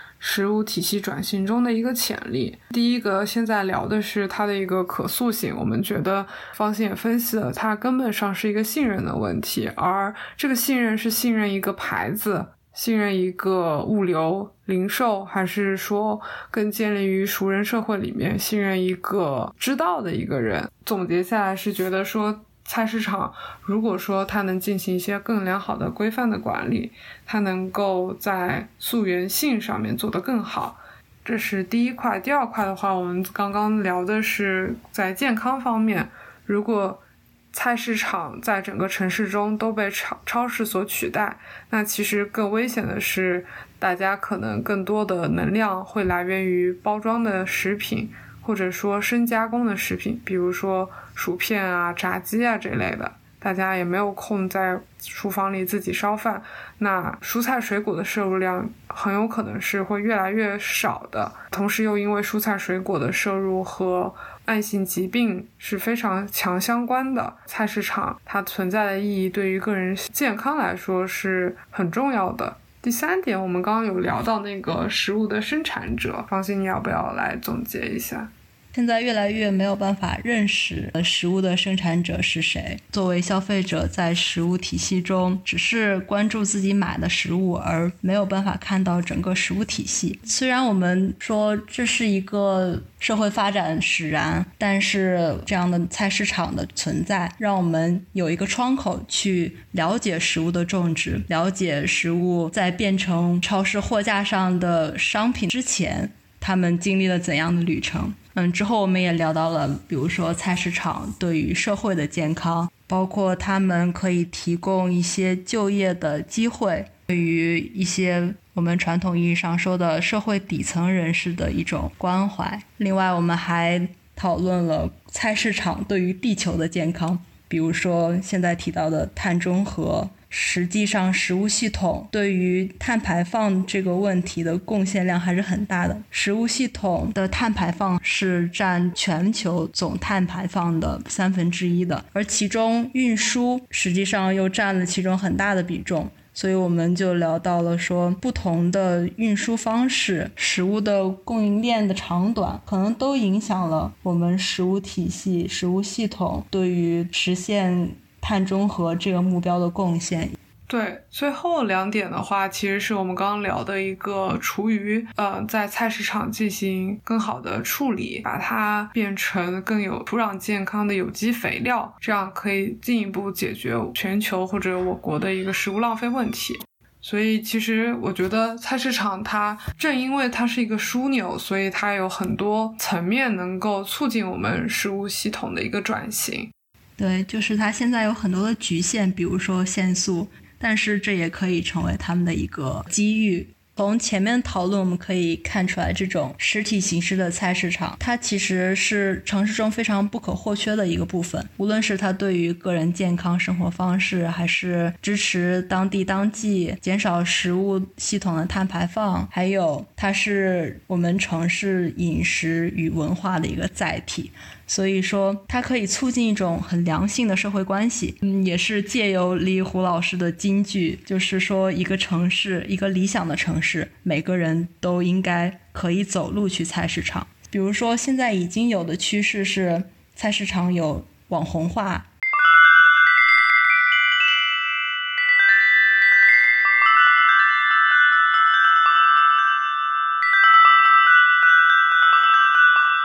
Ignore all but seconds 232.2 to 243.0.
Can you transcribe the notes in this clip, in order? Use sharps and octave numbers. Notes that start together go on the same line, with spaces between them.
C7
D6
F#6
E6
F#6
G6
F#6
F#6
G6
B6
C7
C7
B6
C7
C7
D7
F#7
F#7
E7
F#7
B6
B6
G6
A6
B6
G6
B6
C7
B6
C7
D6
D6
E6
F#6
D6
E6
G6
A6
E6
F#6
E6
E6
G6
E6
E6
D6
E6
E6
G6
B6
G6
E6
E6
D6
E6
F#6
F#6
G6
G6
F#6
E6
D6
E6
G6
F#6
D6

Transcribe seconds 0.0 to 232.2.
食物体系转型中的一个潜力。第一个，现在聊的是它的一个可塑性。我们觉得方兴也分析了，它根本上是一个信任的问题，而这个信任是信任一个牌子，信任一个物流零售，还是说更建立于熟人社会里面，信任一个知道的一个人？总结下来是觉得说。菜市场，如果说它能进行一些更良好的规范的管理，它能够在溯源性上面做得更好，这是第一块。第二块的话，我们刚刚聊的是在健康方面，如果菜市场在整个城市中都被超超市所取代，那其实更危险的是，大家可能更多的能量会来源于包装的食品。或者说深加工的食品，比如说薯片啊、炸鸡啊这类的，大家也没有空在厨房里自己烧饭，那蔬菜水果的摄入量很有可能是会越来越少的。同时，又因为蔬菜水果的摄入和慢性疾病是非常强相关的，菜市场它存在的意义对于个人健康来说是很重要的。第三点，我们刚刚有聊到那个食物的生产者，方心，你要不要来总结一下？现在越来越没有办法认识食物的生产者是谁。作为消费者，在食物体系中，只是关注自己买的食物，而没有办法看到整个食物体系。虽然我们说这是一个社会发展使然，但是这样的菜市场的存在，让我们有一个窗口去了解食物的种植，了解食物在变成超市货架上的商品之前，他们经历了怎样的旅程。嗯，之后我们也聊到了，比如说菜市场对于社会的健康，包括他们可以提供一些就业的机会，对于一些我们传统意义上说的社会底层人士的一种关怀。另外，我们还讨论了菜市场对于地球的健康，比如说现在提到的碳中和。实际上，食物系统对于碳排放这个问题的贡献量还是很大的。食物系统的碳排放是占全球总碳排放的三分之一的，而其中运输实际上又占了其中很大的比重。所以我们就聊到了说，不同的运输方式、食物的供应链的长短，可能都影响了我们食物体系、食物系统对于实现。碳中和这个目标的贡献。对，最后两点的话，其实是我们刚刚聊的一个厨余，呃，在菜市场进行更好的处理，把它变成更有土壤健康的有机肥料，这样可以进一步解决全球或者我国的一个食物浪费问题。所以，其实我觉得菜市场它正因为它是一个枢纽，所以它有很多层面能够促进我们食物系统的一个转型。对，就是它现在有很多的局限，比如说限速。但是这也可以成为他们的一个机遇。从前面讨论我们可以看出来，这种实体形式的菜市场，它其实是城市中非常不可或缺的一个部分。无论是它对于个人健康生活方式，还是支持当地当季、减少食物系统的碳排放，还有它是我们城市饮食与文化的一个载体。所以说，它可以促进一种很良性的社会关系。嗯，也是借由李虎老师的金句，就是说，一个城市，一个理想的城市，每个人都应该可以走路去菜市场。比如说，现在已经有的趋势是，菜市场有网红化、